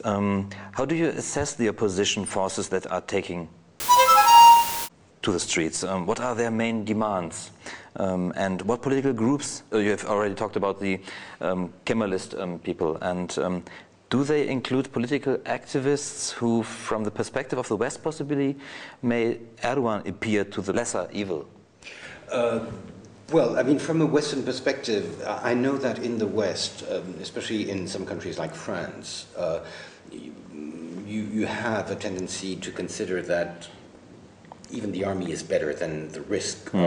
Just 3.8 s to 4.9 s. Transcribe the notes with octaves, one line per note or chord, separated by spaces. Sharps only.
B5
C5
E6
G#5
A#5